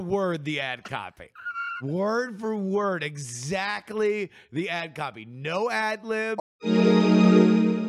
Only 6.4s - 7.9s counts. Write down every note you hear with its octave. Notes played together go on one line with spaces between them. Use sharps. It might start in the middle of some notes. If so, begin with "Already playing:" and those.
F#3 A3 D#4 G#4 A#4 D#6